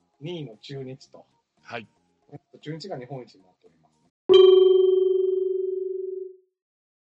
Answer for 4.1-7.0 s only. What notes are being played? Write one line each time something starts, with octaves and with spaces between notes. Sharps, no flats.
F#4 G4 G7